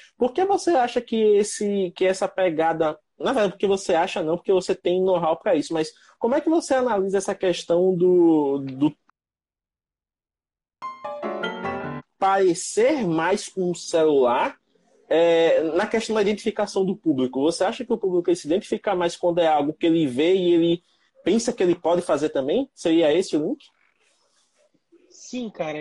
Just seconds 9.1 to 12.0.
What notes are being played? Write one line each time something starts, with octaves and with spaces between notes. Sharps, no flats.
C6
D5 G#5
G#3 D4 F4 F#4 C#5 E5
F#3 A#3 A4 F6 B6 G7
F1 B3 G4 C#5 B6 E7
E2 D3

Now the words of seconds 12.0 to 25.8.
parecer mais com o celular é, na questão da identificação do público? Você acha que o público se identifica mais quando é algo que ele vê e ele pensa que ele pode fazer também? Seria esse o link? Sim, cara.